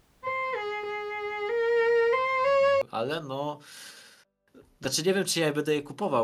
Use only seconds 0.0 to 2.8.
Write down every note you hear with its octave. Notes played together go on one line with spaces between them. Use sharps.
C5
G#4
G#4
A#4
C5
C#5